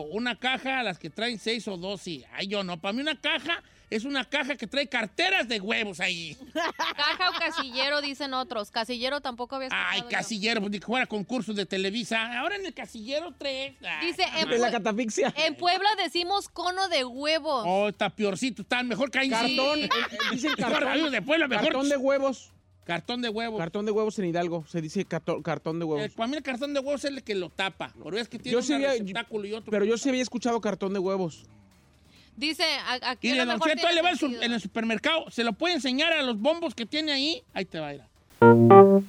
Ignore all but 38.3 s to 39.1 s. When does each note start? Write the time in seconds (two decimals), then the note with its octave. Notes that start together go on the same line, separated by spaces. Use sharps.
38.42 A#2 A#4
38.70 G3 G4